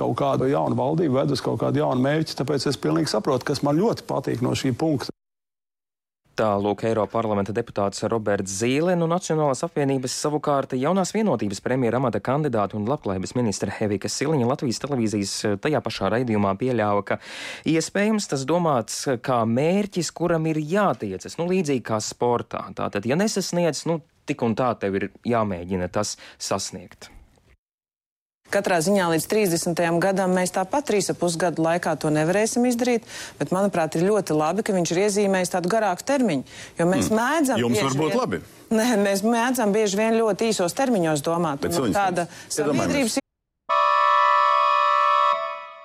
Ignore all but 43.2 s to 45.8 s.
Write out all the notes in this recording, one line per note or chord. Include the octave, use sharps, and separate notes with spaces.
D5 E5 B5 C#6 D#6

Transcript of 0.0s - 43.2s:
kaut kādu jaunu valdību, ved uz kaut kādu jaunu mērķi. Tāpēc es pilnīgi saprotu, kas man ļoti patīk no šī punkta. Tā lūk, Eiropa parlamenta deputāts Roberts Zīle no Nacionālās apvienības savukārt jaunās vienotības premjera amata kandidāta un labklājības ministra Hevika Siliņa Latvijas televīzijas eh, tajā pašā raidījumā pieļāva, ka iespējams tas domāts kā mērķis, kuram ir jātiecas, nu līdzīgi kā sportā. Tātad, ja nesasniedz, nu tik un tā tev ir jāmēģina tas sasniegt. Katrā ziņā līdz 30. gadam mēs tāpat 3,5 gadu laikā to nevarēsim izdarīt, bet manuprāt ir ļoti labi, ka viņš ir iezīmējis tādu garāku termiņu, jo mēs mm. mēdzam. Jums var būt labi. Nē, mēs mēdzam bieži vien ļoti īsos termiņos domāt. Bet, no tāda sabiedrības